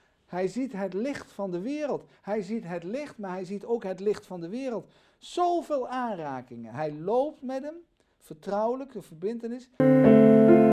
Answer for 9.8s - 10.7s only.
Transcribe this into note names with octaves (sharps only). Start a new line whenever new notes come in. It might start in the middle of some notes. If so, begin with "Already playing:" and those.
Already playing: D3 C4
A3
F4